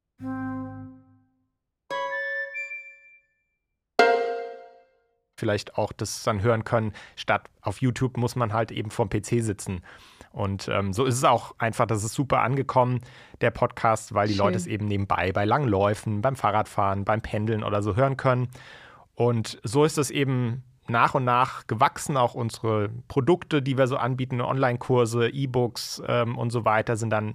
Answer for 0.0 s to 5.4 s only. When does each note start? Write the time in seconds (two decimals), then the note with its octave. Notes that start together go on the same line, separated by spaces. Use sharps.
0.20 G#1 C4
1.90 C#5 B5
2.11 A6
2.54 D7
3.99 A#4 C5 F5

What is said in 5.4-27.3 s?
vielleicht auch das dann hören können, statt auf YouTube muss man halt eben vorm PC sitzen. Und ähm, so ist es auch einfach, das ist super angekommen, der Podcast, weil die Schön. Leute es eben nebenbei bei Langläufen, beim Fahrradfahren, beim Pendeln oder so hören können. Und so ist es eben nach und nach gewachsen. Auch unsere Produkte, die wir so anbieten, Online-Kurse, E-Books ähm, und so weiter, sind dann